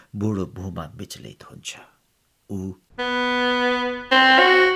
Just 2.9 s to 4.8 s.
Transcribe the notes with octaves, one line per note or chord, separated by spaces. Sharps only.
B3
C4
F#4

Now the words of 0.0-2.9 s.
बुढो भूमा विचलित हुन्छ। ऊ